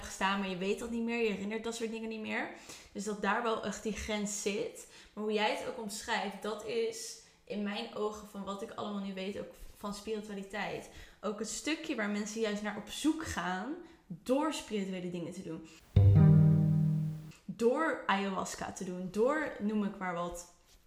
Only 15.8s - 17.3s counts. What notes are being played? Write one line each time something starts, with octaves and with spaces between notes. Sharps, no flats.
G2
D#3 G3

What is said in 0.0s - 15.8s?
gestaan, maar je weet dat niet meer, je herinnert dat soort dingen niet meer. Dus dat daar wel echt die grens zit. Maar hoe jij het ook omschrijft, dat is in mijn ogen van wat ik allemaal nu weet, ook van spiritualiteit. Ook het stukje waar mensen juist naar op zoek gaan door spirituele dingen te doen.